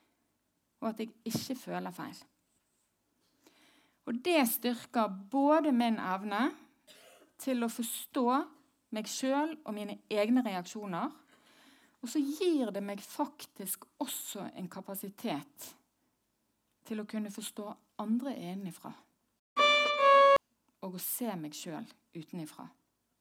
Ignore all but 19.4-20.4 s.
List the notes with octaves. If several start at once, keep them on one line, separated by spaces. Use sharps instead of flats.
D5
C#5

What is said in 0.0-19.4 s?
Og at jeg ikke føler feil. Og det styrker både min evne til å forstå meg sjøl og mine egne reaksjoner, og så gir det meg faktisk også en kapasitet til å kunne forstå andre innenfra